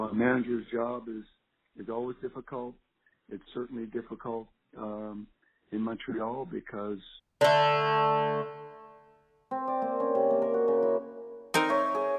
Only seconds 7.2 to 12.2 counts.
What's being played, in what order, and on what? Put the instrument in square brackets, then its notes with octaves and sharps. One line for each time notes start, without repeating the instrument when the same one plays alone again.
[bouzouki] D3 A3
[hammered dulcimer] C4
D5
A#3
C#4
C3
A#3
A#4
F#4
C#3
E4
[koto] C4 D#4 A#4
[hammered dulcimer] C#5 E5
G#4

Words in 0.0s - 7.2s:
know, a manager's job is is always difficult. It's certainly difficult um, in Montreal because